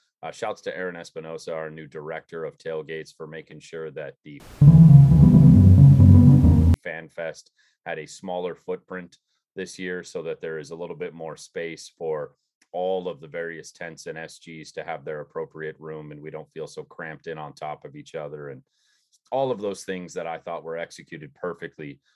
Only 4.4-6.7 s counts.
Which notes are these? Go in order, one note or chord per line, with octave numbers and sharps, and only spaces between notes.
D3
D2 E3
C#3
D2 E3
G3 B3
C#3 E3 G3
G3 B3
F#2
C#3
F#2 G3 B3
G3 B3
C#3
B3 D4
E2 A#3 C#4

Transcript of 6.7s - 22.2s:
Fan Fest had a smaller footprint this year so that there is a little bit more space for all of the various tents and SGs to have their appropriate room and we don't feel so cramped in on top of each other. And all of those things that I thought were executed perfectly